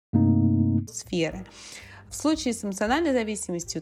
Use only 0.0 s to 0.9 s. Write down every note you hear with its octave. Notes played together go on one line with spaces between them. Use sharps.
G2 C3 A3 A#3 C4 D#4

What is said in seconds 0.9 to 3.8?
сферы. В случае с эмоциональной зависимостью,